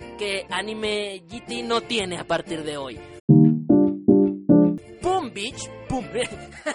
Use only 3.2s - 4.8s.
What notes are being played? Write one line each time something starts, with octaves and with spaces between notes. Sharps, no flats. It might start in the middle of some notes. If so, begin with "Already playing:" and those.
D#3 G3 A#3
G3 D4 F4
G3 D4 F4
F3 G#3 D4